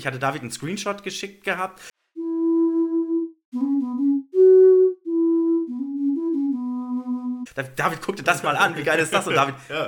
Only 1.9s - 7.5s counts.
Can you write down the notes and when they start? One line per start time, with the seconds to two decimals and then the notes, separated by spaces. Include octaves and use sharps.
2.16 E4
3.52 B3
3.60 C#4
3.79 B3
3.97 C#4
4.33 F#4
5.05 E4
5.67 B3
5.79 C#4
5.96 C#4
6.15 E4
6.33 C#4
6.51 B3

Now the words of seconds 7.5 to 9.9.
Da- David guckte das mal an, wie geil ist das? Und David, Ja.